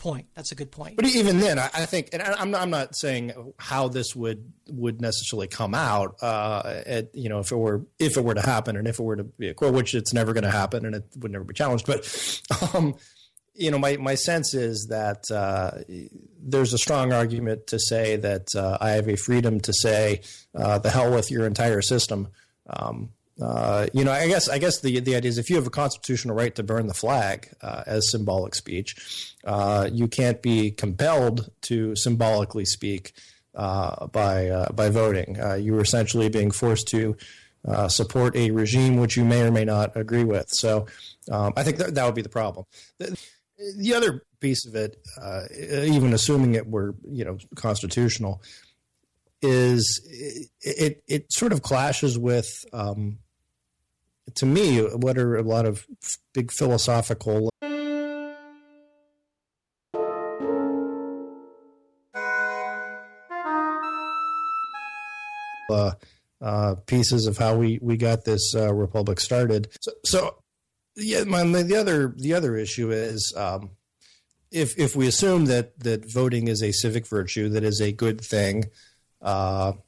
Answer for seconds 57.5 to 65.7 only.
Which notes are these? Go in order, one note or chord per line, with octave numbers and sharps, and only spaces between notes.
D4
F4 A4 D#5
C#4 A4 A#4
G#3 B4 F#5
F4
D#4
E6
G#5